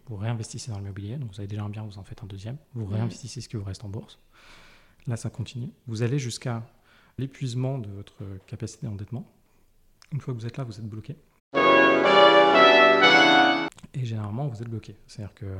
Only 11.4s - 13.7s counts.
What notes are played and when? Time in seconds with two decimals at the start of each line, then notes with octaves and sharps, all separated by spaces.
11.53 F#2 C#3 E3 G3 B3 C#5
12.03 C#3 E3 G3 C#4 D5
12.52 B2 G3 D4 E5
13.01 C#3 E3 B3 D4 F#5